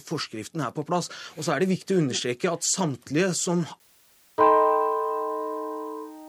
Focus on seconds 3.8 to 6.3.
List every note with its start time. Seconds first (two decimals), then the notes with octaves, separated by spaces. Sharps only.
4.38 D#4 A4 G5 A5 B5 C6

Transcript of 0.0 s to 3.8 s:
forskriften er på plass. Og så er det viktig å understreke at samtlige som